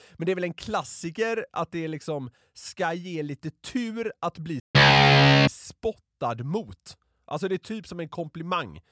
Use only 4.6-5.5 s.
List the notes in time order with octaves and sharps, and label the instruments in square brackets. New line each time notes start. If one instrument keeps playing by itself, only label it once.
[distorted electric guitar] C#2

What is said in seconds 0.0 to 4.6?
Men det är väl en klassiker att det liksom ska ge lite tur att bli